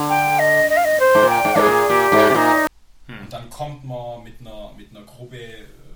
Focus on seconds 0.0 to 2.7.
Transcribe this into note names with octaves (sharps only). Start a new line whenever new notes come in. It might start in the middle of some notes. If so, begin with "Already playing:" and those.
Already playing: D3
G5
D#5
D#5
F5
D#5
C5
G#2
A#2
G5
G#2
G#2 G#4
A#2
A#2 G4
G#2
C3
A#2 D#4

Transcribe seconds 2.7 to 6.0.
Hm. Und dann kommt man mit einer, mit einer Gruppe, äh,